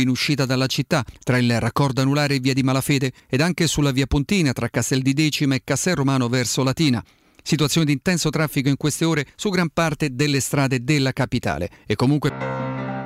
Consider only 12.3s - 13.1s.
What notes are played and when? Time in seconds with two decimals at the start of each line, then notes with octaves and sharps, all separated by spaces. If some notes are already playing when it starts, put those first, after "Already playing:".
Already playing: C2 C3 G3
12.41 C2 C5
12.59 C3
12.78 G3
12.88 G4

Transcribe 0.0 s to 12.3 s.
in uscita dalla città tra il raccordo anulare e via di Malafede ed anche sulla via Pontina tra Castel di Decima e Castel Romano verso Latina. Situazione di intenso traffico in queste ore su gran parte delle strade della capitale. E comunque